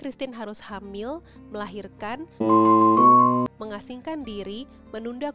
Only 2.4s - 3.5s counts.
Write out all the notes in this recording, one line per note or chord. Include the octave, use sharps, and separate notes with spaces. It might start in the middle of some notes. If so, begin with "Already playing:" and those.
Already playing: A2
C6
C6
C6
B2 C#6
C6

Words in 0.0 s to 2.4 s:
Christine harus hamil, melahirkan,